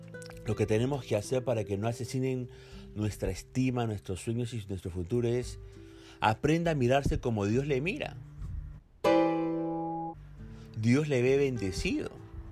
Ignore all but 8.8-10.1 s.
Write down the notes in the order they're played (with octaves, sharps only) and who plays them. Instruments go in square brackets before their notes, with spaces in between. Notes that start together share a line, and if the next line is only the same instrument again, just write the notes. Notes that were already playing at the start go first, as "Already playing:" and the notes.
[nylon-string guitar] E3 G4 B4 C5 D5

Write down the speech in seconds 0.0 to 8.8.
lo que tenemos que hacer para que no asesinen nuestra estima, nuestros sueños y nuestro futuro es aprenda a mirarse como Dios le mira.